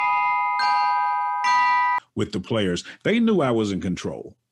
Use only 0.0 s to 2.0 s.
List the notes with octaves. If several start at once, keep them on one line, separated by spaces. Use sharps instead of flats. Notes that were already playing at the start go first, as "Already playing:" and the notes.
Already playing: G#5 B5 D#6 C7 D#7
G#5 B5 D#6 G6
B5 D#6 G6 B6 D7